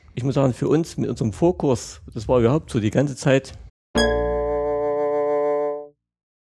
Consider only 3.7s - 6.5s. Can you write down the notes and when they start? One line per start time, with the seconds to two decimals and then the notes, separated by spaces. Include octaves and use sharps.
3.95 A#1 D3 G#6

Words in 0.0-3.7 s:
Ich muss sagen, für uns mit unserem Vorkurs, das war überhaupt so die ganze Zeit,